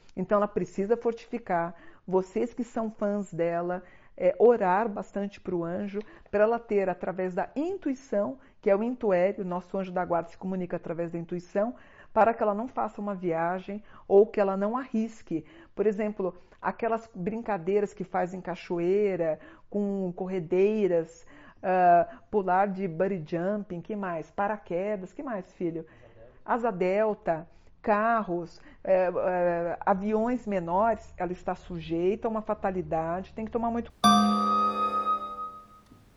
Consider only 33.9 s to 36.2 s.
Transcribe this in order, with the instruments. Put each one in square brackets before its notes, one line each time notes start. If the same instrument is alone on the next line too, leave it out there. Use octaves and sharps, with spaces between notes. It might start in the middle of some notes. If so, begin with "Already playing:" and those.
[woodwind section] C2 G2 D#6 [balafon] G#3 [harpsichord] D6